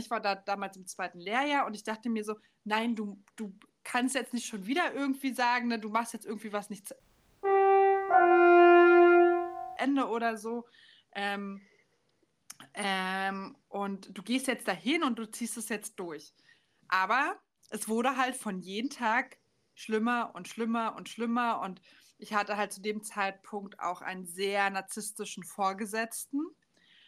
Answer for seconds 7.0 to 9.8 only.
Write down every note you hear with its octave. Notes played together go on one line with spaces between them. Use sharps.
G4
F4 F5 F#5